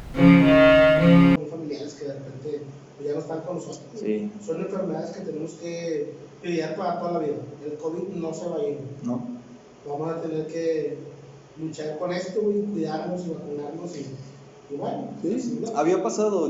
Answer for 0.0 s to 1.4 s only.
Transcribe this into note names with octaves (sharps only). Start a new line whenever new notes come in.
C#3 F3
D#3
C#3 F3